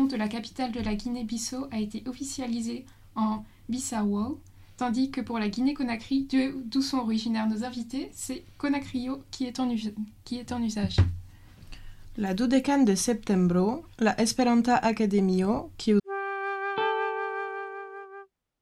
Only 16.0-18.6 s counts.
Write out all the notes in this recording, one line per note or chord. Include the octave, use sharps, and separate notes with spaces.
G4
A4